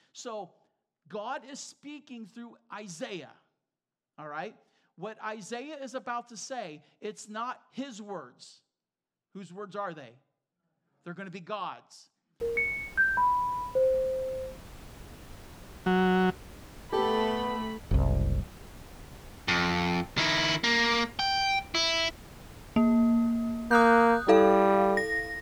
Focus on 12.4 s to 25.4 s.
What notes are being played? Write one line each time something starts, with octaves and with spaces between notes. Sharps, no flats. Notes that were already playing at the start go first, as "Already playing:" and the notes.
A#4
C#7
G6
B5
C5
F#3
A3 B3 G4 A4 B5
F#1 C2
F2
D#3 E4
A#3
G5
E4
A#3
A#3 D#6 F#6 G6
G3 E4 A4 F5
A#6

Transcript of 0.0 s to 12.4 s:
So God is speaking through Isaiah, all right? What Isaiah is about to say, it's not his words. Whose words are they? They're going to be God's.